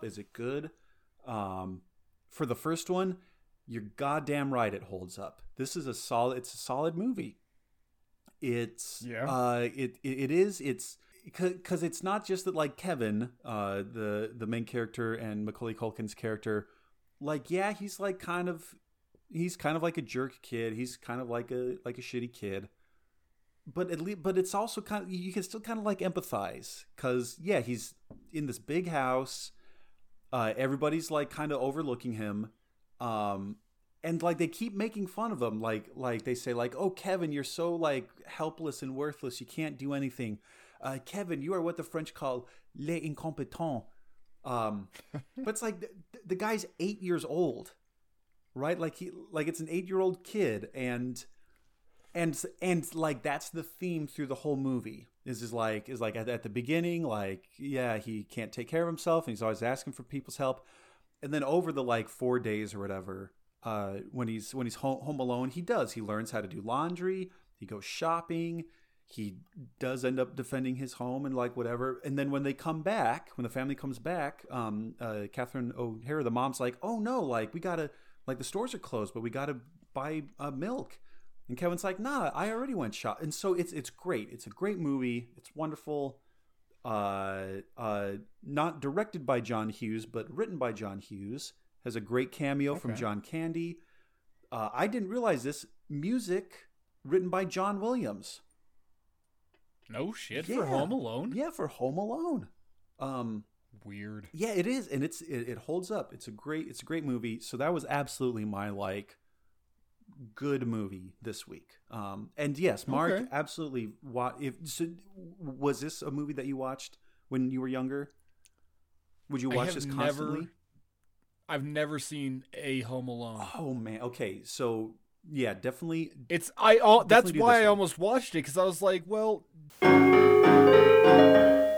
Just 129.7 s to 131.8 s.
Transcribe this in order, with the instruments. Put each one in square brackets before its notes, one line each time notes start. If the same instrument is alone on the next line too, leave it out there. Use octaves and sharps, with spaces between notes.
[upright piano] G#2 D#3 F#3 C#4 [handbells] F#4
[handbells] F#4
[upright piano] G#1 [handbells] G#4
[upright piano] G#2 D#3 F#3 C#4 [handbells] G#4
[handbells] C5
[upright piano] G#1 [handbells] A4
[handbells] A4
[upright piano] G#2 D#3 F#3 C#4 [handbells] C5
[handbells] D#5
[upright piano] C#2 [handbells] D#5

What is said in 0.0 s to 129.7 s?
Is it good? Um, for the first one, you're goddamn right. It holds up. This is a solid. It's a solid movie. It's Yeah. Uh, it, it it is. It's because it's not just that like Kevin, uh, the the main character and Macaulay Culkin's character, like yeah, he's like kind of he's kind of like a jerk kid. He's kind of like a like a shitty kid. But at least, but it's also kind of you can still kind of like empathize because yeah, he's in this big house. Uh, everybody's like kind of overlooking him. Um, and like they keep making fun of him like like they say like oh kevin you're so like helpless and worthless you can't do anything. Uh, kevin you are what the french call les incompetents. Um, but it's like the, the guy's eight years old right? Like he like it's an eight year old kid and and and like that's the theme through the whole movie is is like is like at, at the beginning like yeah he can't take care of himself and he's always asking for people's help. And then over the like four days or whatever uh when he's when he's home, home alone he does. He learns how to do laundry. He goes shopping. He does end up defending his home and like whatever. And then when they come back when the family comes back um uh catherine o'hara the mom's like oh no like we gotta like the stores are closed but we gotta buy uh, milk and kevin's like nah i already went shop and so it's it's great it's a great movie it's wonderful uh, uh, not directed by John Hughes, but written by John Hughes. Has a great cameo from John Candy. Uh, I didn't realize this. Music written by John Williams. No shit Yeah. for Home Alone. Yeah, for Home Alone. Um, Weird. yeah, it is, and it's it, it holds up. It's a great it's a great movie. So that was absolutely my like good movie this week. Um, and yes, Mark Okay. absolutely. Wa- if so, was this a movie that you watched when you were younger? Would you watch this never- constantly? I've never seen a Home Alone. Oh man. Okay, so yeah, definitely. It's I all that's why I almost watched it because I was like, well,